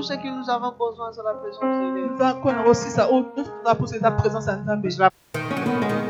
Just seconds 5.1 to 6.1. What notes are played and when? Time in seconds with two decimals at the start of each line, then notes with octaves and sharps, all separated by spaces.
5.34 D#3
5.51 C#4
5.57 F#3
5.66 D#3 B3
5.82 G#3
5.89 D#3